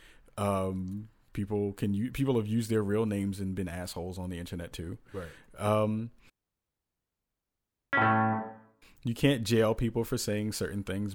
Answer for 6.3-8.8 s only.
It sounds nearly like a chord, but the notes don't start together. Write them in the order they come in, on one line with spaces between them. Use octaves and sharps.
C#4 A2 A3